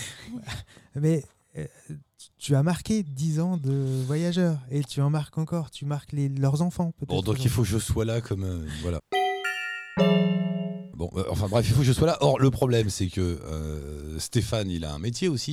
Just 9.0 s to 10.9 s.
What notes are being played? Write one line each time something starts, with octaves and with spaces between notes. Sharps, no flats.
G4 F#5 B6 G7
F6 A6 A#6 D7 E7 F7
E3 F#3 G#4 C#5 E5 F7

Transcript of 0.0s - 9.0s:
mais euh, tu as marqué 10 ans de voyageurs et tu en marques encore. Tu marques les, leurs enfants, peut-être. Bon, donc il faut que je sois là comme euh, voilà.